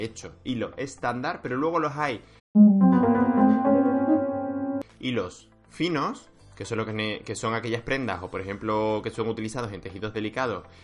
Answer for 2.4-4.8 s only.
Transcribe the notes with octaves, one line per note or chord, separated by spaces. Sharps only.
G#3
G3
F#3 C4
B3
A#3
B3
G#3 C4
A3
A#3
A3 C#4
B3
B3
C#4
D#4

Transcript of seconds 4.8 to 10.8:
hilos finos, que son, lo que, son aquellas prendas o por ejemplo que son utilizados en tejidos delicados